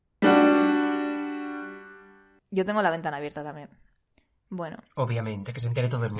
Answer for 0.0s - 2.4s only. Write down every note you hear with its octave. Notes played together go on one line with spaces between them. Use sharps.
G3 D4 F#4